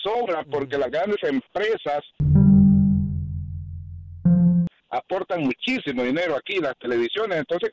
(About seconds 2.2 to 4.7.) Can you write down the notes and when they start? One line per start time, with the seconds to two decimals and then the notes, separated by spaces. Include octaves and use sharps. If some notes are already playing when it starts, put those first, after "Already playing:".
Already playing: F1 E2 D3
2.35 G3
4.25 F3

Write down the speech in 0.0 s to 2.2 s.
sobra, porque las grandes empresas